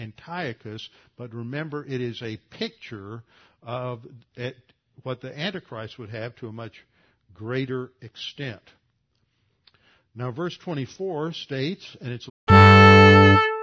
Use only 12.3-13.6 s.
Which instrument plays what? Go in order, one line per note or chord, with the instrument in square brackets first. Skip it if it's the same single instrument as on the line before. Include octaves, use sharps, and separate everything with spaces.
[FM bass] G2 [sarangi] A4